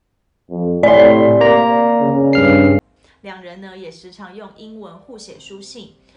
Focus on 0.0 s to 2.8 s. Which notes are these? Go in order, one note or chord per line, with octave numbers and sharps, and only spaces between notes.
F2
A2 C3 D5 C6
A#3 A#5
C#3
G2 F6 C7